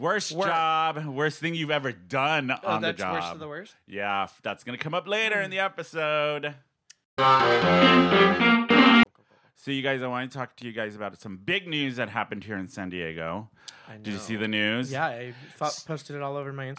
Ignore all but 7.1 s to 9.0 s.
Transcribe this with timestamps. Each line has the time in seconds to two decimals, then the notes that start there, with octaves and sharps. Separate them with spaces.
7.18 C3
7.40 A#2
7.62 F2
7.83 C4
8.13 G3
8.41 A#3
8.70 G2 A#3
8.78 C4
8.86 A#3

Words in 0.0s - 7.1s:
Worst Work. job, worst thing you've ever done oh, on the that's job. worst of the worst? Yeah, that's going to come up later hmm. in the episode.